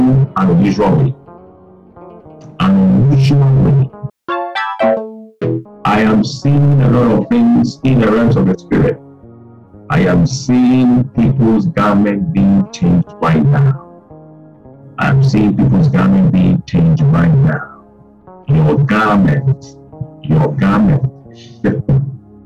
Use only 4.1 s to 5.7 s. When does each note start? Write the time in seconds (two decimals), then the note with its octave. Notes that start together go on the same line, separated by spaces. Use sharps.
4.28 F4 C#5 F5 A5
4.55 G5 A5 B5 D6 E6 G#6
4.79 A#3 F4 C#5 E5 G5
4.97 A3
5.41 B2 E3 G#3